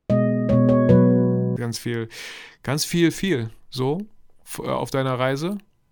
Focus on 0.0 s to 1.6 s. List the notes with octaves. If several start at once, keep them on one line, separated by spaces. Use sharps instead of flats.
B2 G#3 D#5
B2 G#3 C#5
C#5
B2 F#3 B4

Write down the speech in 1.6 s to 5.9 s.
ganz viel, ganz viel, viel so äh, auf deiner Reise.